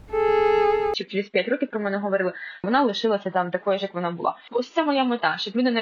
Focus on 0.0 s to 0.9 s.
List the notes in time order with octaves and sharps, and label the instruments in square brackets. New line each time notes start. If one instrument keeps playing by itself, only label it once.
[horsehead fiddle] G#4 A4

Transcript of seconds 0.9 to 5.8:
щоб через 5 років про мене говорили, вона лишилася там такою, ж, як вона була. Ось це моя мета, щоб люди не